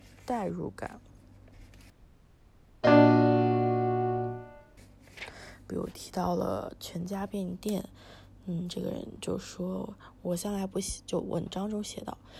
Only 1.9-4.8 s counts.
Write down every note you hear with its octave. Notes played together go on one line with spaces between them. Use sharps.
A#2 D4 F#4 D#5 C6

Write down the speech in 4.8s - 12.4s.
比如提到了全家便利店。嗯，这个人就说：“我向来不喜，就文章中写到，